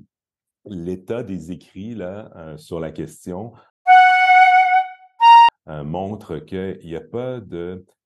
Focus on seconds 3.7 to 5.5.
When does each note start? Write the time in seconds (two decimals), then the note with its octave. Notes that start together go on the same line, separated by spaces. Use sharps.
3.87 F#5
5.20 A#5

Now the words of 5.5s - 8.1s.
montrent qu'il n'y a pas de,